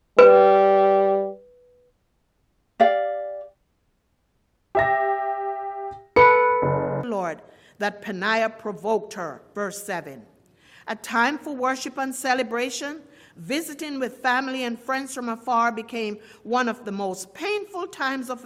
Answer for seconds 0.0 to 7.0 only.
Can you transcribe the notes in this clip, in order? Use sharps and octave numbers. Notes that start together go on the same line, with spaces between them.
G3 B4
G4 D5 F5
G4 E5 A#6
A4 B4 C#7
F#1